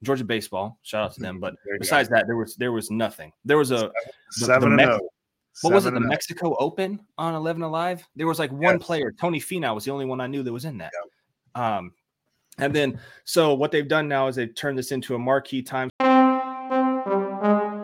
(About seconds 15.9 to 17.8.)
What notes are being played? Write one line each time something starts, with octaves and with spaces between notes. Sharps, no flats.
C4
C4
G3
G#3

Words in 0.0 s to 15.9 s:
Georgia baseball, shout out to them. But There you go. besides that, there was there was nothing. There was a the seven and Mex- zero. what was it? The oh. Mexico Open on Eleven Alive. There was like one Yes. player. Tony Finau was the only one I knew that was in that. Um, and then so what they've done now is they've turned this into a marquee time